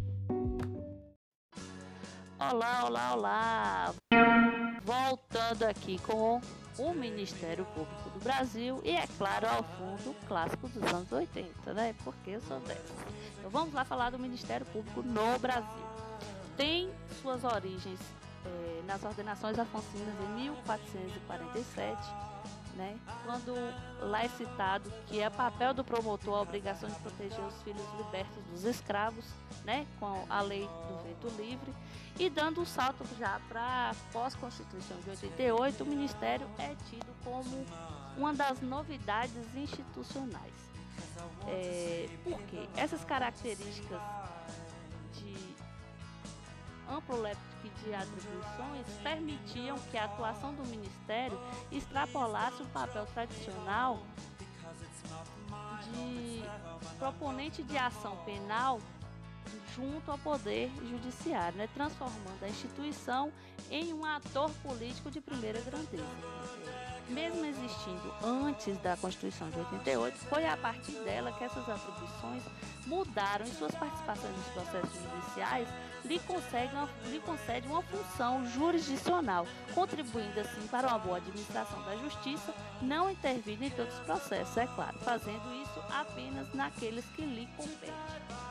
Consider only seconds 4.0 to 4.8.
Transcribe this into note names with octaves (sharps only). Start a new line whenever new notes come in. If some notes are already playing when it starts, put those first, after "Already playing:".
A#3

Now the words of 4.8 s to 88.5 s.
Voltando aqui com o Ministério Público do Brasil e, é claro, ao fundo, o clássico dos anos 80, né? Porque eu sou dessa. Então vamos lá falar do Ministério Público no Brasil. Tem suas origens é, nas ordenações afoncinas em 1447, né? Quando lá é citado que é papel do promotor a obrigação de proteger os filhos libertos dos escravos, né? Com a lei do vento livre e dando um salto já para pós-constituição de 88, o Ministério é tido como uma das novidades institucionais. É, porque essas características de amplo leque de atribuições permitiam que a atuação do Ministério extrapolasse o papel tradicional de proponente de ação penal junto ao poder judiciário, né, transformando a instituição em um ator político de primeira grandeza. Mesmo existindo antes da Constituição de 88, foi a partir dela que essas atribuições mudaram em suas participações nos processos judiciais, lhe, conseguem, lhe concede uma função jurisdicional, contribuindo assim para uma boa administração da justiça, não intervindo em todos os processos, é claro, fazendo isso apenas naqueles que lhe competem